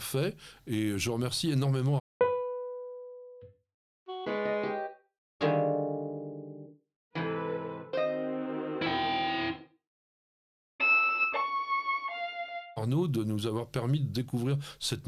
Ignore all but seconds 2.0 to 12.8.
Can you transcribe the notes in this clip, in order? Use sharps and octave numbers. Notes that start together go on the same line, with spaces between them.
B4
F#4
G#3 B4 C#5 D5
D#5
G4
D3 D#3 G3 F4 F#4 G#4
G#2 C3 E3 A4 B4
D#3 C4 F#4 C5 D#5
E2 E4 G5
E6
C#6
F5